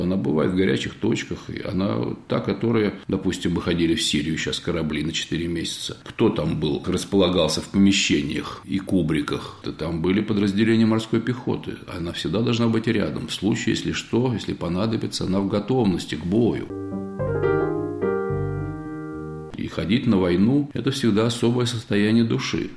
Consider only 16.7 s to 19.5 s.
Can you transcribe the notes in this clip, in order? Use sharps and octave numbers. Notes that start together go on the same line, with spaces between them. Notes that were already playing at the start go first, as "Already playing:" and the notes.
Already playing: G2 G4 A#4
G3
G1 C5
A#4
G#4
D#3 G4 A#4
F4 G#4
G2
G3 G4 A#4
G1
D#3
D#3
D#2